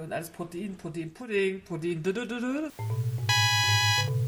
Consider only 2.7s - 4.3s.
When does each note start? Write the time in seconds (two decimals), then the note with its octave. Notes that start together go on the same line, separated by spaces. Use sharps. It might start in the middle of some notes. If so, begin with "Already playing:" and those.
2.79 A2
2.90 B2
3.18 G#2
3.28 A2 G#5 B5
3.63 G#2
3.69 A2
3.98 C#3
4.08 B2